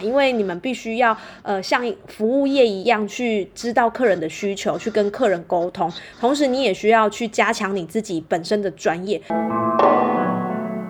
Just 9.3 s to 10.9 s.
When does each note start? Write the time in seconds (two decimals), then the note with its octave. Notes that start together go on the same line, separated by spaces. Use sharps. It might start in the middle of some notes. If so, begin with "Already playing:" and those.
Already playing: E3 A3
9.50 A#2
9.79 E3
9.83 D#3 B3
10.17 F#3
10.50 A3